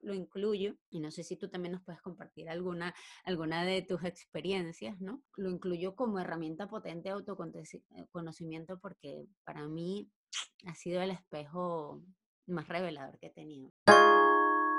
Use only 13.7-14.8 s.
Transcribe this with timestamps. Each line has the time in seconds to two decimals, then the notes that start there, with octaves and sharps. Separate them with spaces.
13.88 D#4 F4 G#4 C#6 G#6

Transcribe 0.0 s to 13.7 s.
lo incluyo y no sé si tú también nos puedes compartir alguna, alguna de tus experiencias, ¿no? Lo incluyo como herramienta potente de autoconocimiento porque para mí ha sido el espejo más revelador que he tenido,